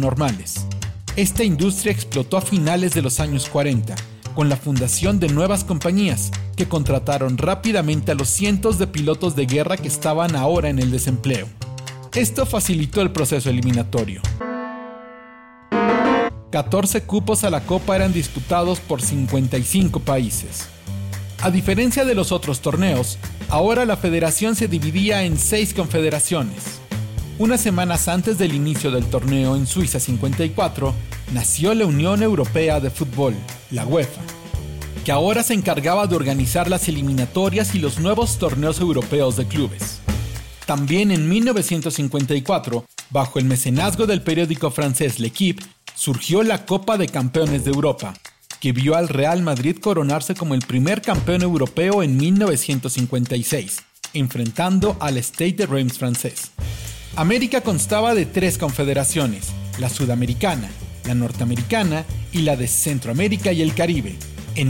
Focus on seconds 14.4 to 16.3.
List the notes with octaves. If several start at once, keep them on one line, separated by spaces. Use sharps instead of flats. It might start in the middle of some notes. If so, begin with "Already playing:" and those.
Already playing: A3 B3
G#3 A#3
A3 B3
A#3 C4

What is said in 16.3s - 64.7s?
14 cupos a la Copa eran disputados por 55 países. A diferencia de los otros torneos, ahora la federación se dividía en seis confederaciones. Unas semanas antes del inicio del torneo en Suiza 54, nació la Unión Europea de Fútbol, la UEFA, que ahora se encargaba de organizar las eliminatorias y los nuevos torneos europeos de clubes. También en 1954, bajo el mecenazgo del periódico francés L'Equipe, surgió la Copa de Campeones de Europa, que vio al Real Madrid coronarse como el primer campeón europeo en 1956, enfrentando al Stade de Reims francés. América constaba de tres confederaciones, la sudamericana, la norteamericana y la de Centroamérica y el Caribe. En